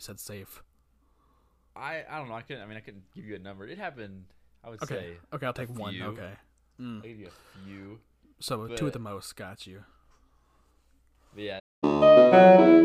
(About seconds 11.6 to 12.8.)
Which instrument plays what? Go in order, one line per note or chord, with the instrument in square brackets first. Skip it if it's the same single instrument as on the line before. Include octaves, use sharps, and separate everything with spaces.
[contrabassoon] D2
[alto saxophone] D#5
[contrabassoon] B2
[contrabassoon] F2 [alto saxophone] F#3
[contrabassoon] E2 [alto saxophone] E4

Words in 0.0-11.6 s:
said safe. I I don't know. I couldn't. I mean, I couldn't give you a number. It happened. I would Okay. say Okay, I'll take one. few. Okay. Mm. I'll give you a few. So two at the most. Got you. Yeah,